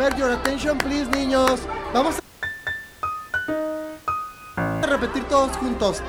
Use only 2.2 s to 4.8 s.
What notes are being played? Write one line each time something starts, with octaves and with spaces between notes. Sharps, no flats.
A6
A6
D#6
F#6
D#4
D#6
A1